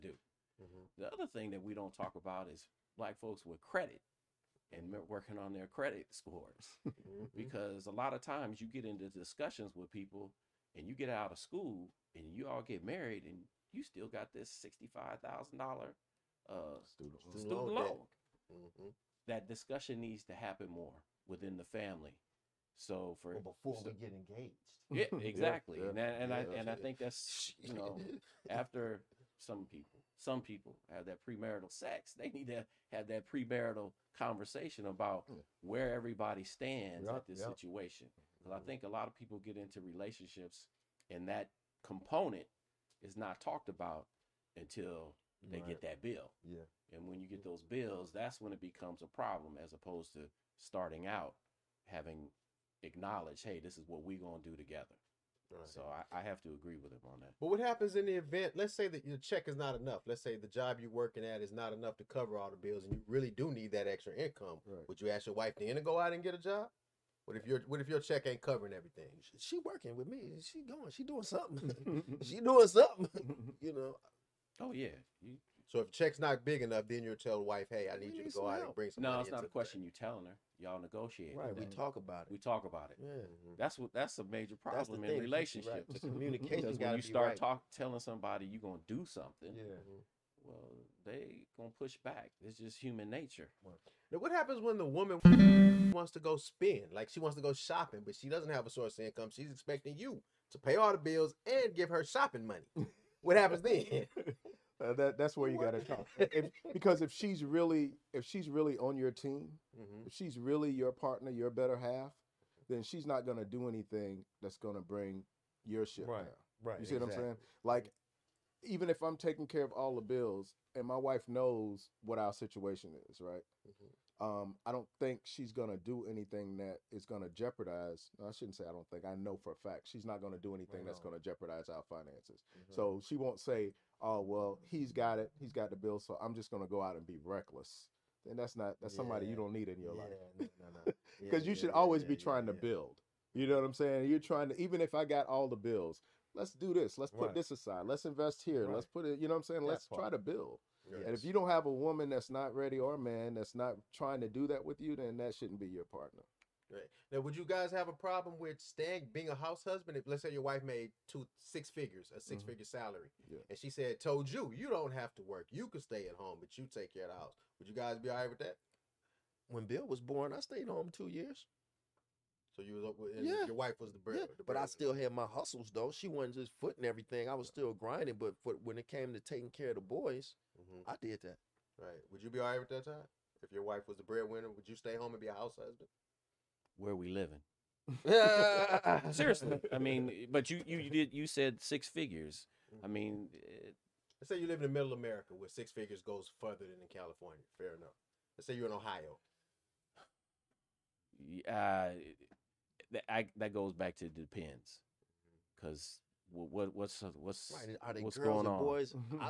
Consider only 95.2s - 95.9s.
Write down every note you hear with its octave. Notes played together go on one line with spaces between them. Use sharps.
F3
B3
G3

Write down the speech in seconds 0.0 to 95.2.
do. Mhm. The other thing that we don't talk about is black folks with credit and working on their credit scores Mhm. because a lot of times you get into discussions with people and you get out of school and you all get married and you still got this sixty-five thousand dollar uh Student loan. Student student loan loan. debt. Mhm. That discussion needs to happen more within the family. So for Well, before so- we get engaged. yeah, exactly, yeah, and that, and I yeah, and I think that's you know after some people some people have that premarital sex, they need to have that premarital conversation about where everybody stands Yeah, at this yeah. situation. Because I Mhm. think a lot of people get into relationships and that component is not talked about until they Right. get that bill. Yeah. And when you get those bills, that's when it becomes a problem as opposed to starting out having acknowledged, hey, this is what we're going to do together. Right. So I, I have to agree with him on that. But what happens in the event? Let's say that your check is not enough. Let's say the job you're working at is not enough to cover all the bills, and you really do need that extra income. Right. Would you ask your wife then to go out and get a job? What if your What if your check ain't covering everything? She- She working with me. She going. She doing something. she doing something. you know. Oh, yeah. You, So if check's not big enough, then you'll tell the wife, "Hey, I We need you to go some out and bring some." no, it's not a question you telling her. Y'all negotiate. Right. We talk about it. We talk about it. Yeah. That's what that's a major problem in the- relationships. right, communication Because when you start right. talk telling somebody you're gonna do something, Yeah. Mhm. well, they gonna push back. It's just human nature. Now, what happens when the woman